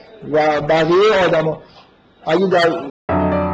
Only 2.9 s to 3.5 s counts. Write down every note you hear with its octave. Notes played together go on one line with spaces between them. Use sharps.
F2 D3 F#3 E5
D#5
D5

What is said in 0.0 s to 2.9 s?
و بقیه آدما اگه در